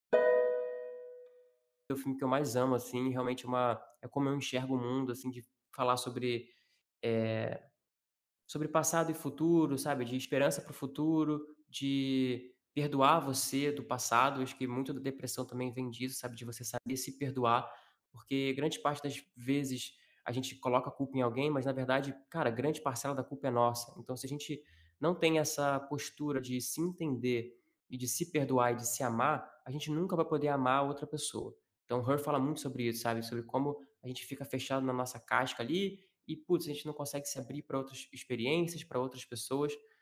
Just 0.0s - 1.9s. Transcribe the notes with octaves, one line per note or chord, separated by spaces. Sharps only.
B4 D#5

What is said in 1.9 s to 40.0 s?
é o filme que eu mais amo, assim, realmente é uma, é como eu enxergo o mundo, assim, de falar sobre, é, sobre passado e futuro, sabe, de esperança para o futuro, de perdoar você do passado, acho que muito da depressão também vem disso, sabe, de você saber se perdoar, porque grande parte das vezes a gente coloca a culpa em alguém, mas na verdade, cara, grande parcela da culpa é nossa. Então, se a gente não tem essa postura de se entender e de se perdoar e de se amar, a gente nunca vai poder amar outra pessoa. Então, Her fala muito sobre isso, sabe? Sobre como a gente fica fechado na nossa casca ali e, putz, a gente não consegue se abrir para outras experiências, para outras pessoas,